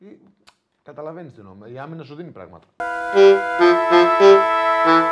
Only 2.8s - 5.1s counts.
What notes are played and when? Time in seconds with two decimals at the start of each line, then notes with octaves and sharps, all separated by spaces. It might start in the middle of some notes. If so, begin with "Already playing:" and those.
Already playing: E4 B4 F5
3.15 G3
3.61 F3 E4 A4 E5
3.92 F3
4.21 G3
4.87 E3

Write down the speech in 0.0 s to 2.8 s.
Καταλαβαίνεις τι εννοώ. Η άμυνα σου δίνει πράγματα.